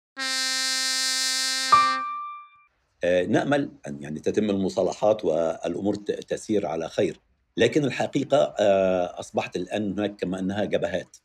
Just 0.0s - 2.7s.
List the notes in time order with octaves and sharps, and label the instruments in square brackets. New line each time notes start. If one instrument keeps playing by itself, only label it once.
[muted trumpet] C4
[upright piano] D6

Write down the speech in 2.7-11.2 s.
آه، نأمل أن يعني تتم المصالحات والأمور تسير على خير. لكن الحقيقة آه، أصبحت الآن هناك كما أنها جبهات.